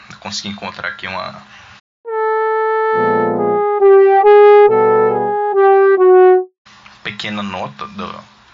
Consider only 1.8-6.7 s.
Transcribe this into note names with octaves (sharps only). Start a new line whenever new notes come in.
A4
A#2 F3 G#3 B3
G#4
G4
G#4
B2 G3 B3 A4
G#4
G4
F#4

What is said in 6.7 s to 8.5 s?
pequena nota do,